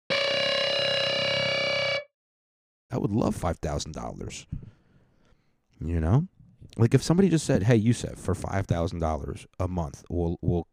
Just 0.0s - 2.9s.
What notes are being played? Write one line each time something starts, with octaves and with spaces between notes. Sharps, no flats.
C#5 D5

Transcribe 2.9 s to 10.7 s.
I would love five thousand dollars. You know, like if somebody just said, "Hey, Yusef, for five thousand dollars a month, we'll we'll